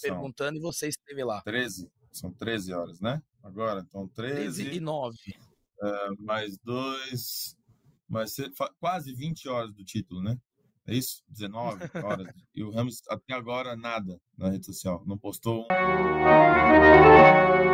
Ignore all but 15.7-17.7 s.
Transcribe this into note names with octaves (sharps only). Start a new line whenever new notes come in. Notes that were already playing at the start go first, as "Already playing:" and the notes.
Already playing: F#3 F#4 F#5
D#2
D#3
F#3 D#4 D#5
F4 F5
D#2
F#4 F#5
D#2 D#4 D#5
D#4 D#5
D#3 F#4 F#5
A4 A5
F#3 F#4 F#5
D#2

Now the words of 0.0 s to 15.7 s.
perguntando e você esteve lá. 13? São 13 horas, né? Agora, então 13. 13 e 9. É, mais dois. Mais, quase 20 horas do título, né? É isso? 19 horas. e o Ramos até agora nada na rede social. Não postou